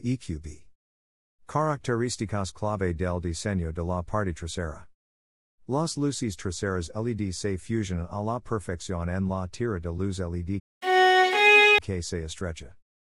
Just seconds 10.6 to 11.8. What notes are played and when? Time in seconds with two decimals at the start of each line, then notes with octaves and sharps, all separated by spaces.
10.85 F#4
11.36 G#4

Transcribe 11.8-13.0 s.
que se estrecha.